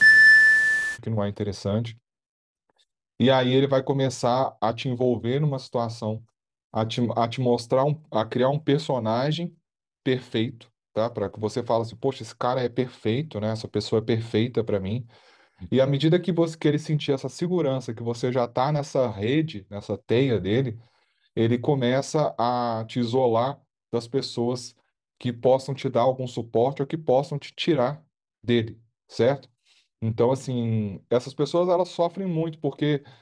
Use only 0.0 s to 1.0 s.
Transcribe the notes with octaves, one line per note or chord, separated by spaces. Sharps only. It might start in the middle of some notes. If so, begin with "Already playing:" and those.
A6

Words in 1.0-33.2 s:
o que não é interessante. E aí ele vai começar a te envolver numa situação, a te, a te mostrar, um, a criar um personagem perfeito, tá? Para que você fale assim, poxa, esse cara é perfeito, né? Essa pessoa é perfeita para mim. E à medida que você que ele sentir essa segurança, que você já está nessa rede, nessa teia dele, ele começa a te isolar das pessoas que possam te dar algum suporte ou que possam te tirar dele, certo? Então, assim, essas pessoas elas sofrem muito porque